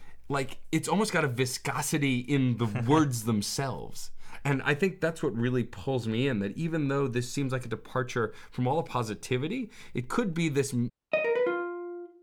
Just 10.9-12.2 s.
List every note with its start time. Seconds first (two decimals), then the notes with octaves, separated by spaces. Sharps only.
11.13 D#5
11.24 A#4
11.35 B4
11.46 F4